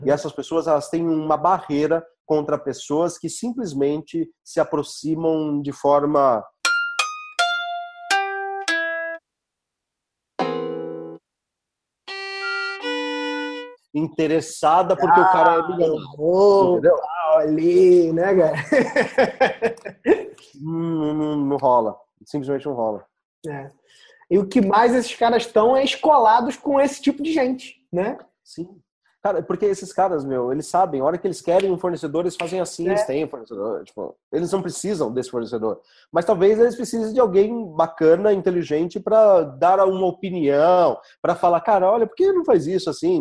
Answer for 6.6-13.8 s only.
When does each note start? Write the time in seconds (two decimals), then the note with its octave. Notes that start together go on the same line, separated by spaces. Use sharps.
6.65 F6
6.99 D#6
7.39 F5
8.11 G4
8.68 E4
10.39 E3 B3 C4 G#4 A#4
12.07 G4
12.42 F6
12.82 D4 B4